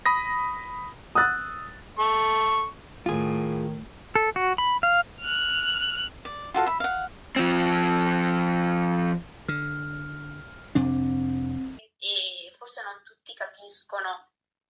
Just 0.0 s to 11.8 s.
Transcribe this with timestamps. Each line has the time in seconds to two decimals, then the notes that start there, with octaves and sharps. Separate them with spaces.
0.06 B5 D#6 A#6
1.15 D#6 E6 F#6 A6
1.99 A4 C#6
3.06 A2 D#3 F4 G#4
4.15 A4
4.36 F#4
4.58 B5
4.83 F5
5.21 F6 F#6
6.25 D5
6.54 F4 F#4 A4 F5
6.66 E5 B5
6.80 F5 F#5
7.36 F3 C4
9.48 D3 F6
10.75 F2 C3 C4 D4